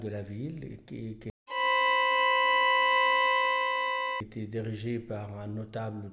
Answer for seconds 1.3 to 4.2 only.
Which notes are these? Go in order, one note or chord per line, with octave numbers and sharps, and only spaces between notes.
C5 B5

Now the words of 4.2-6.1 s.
été dirigé par un notable